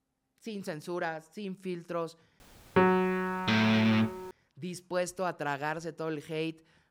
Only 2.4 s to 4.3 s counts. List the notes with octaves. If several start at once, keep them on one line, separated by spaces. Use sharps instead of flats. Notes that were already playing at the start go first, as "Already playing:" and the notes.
F#3
A2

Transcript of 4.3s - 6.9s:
dispuesto a tragarse todo el hate